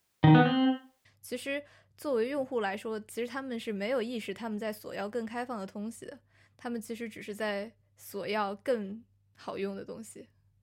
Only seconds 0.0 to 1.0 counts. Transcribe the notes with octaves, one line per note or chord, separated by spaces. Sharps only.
D#3
B3
C4